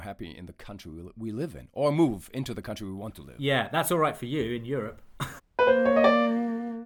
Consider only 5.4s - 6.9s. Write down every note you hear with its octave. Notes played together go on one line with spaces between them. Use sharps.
B4
A#3 C5
C#5
D#5
D5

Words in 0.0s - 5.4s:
happy in the country we, we live in, or move into the country we want to live. Yeah, that's all right for you in Europe.